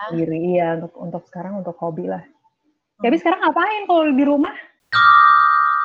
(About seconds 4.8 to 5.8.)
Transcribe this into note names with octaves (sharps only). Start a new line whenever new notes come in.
D6 D#6 F6 G6 A#6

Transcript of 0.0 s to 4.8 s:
Sendiri iya untuk untuk sekarang untuk hobi lah. Tapi sekarang ngapain kalau di rumah?